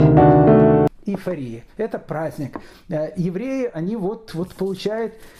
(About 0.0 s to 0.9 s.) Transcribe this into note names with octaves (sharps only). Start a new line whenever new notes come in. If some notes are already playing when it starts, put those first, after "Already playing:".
Already playing: D2 C3 D#3
D4 F#4
A3